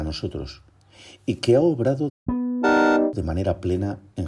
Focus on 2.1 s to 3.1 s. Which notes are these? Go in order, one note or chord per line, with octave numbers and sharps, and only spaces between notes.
B3
G3 D#4 A#4 F#5 A5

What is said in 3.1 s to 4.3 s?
de manera plena en